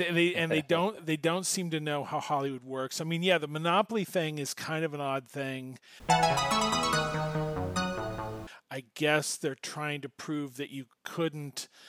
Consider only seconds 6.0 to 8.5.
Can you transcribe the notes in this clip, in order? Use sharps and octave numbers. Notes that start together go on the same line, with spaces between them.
E3 F#5 A5
E5 G#5
C#3
B5 D#6
A3 C#6 E6
B5 D#6
E2 B5 D#6
C#6 E6
D#3 D#6 F#6
D#3
D#3
F#2
F#3 D#6 F#6
A2
A2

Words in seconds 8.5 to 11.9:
I guess they're trying to prove that you couldn't